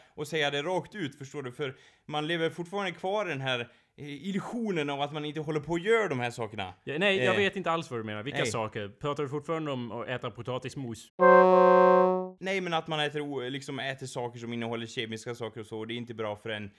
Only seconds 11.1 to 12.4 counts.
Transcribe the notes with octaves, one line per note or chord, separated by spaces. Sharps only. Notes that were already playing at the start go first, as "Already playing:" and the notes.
F#3 C5
C5